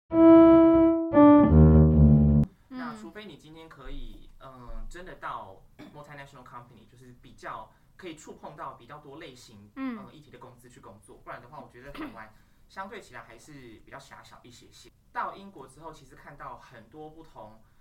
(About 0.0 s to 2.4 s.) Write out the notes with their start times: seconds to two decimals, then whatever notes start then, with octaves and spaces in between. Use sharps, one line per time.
0.14 E4
1.13 D4
1.47 D#2
1.92 D2